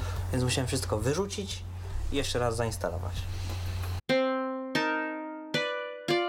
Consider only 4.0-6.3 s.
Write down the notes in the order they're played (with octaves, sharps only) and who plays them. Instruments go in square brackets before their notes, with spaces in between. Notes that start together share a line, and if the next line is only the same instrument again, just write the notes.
[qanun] C4
D#4 A#4 A5
B4 D5
F4 D5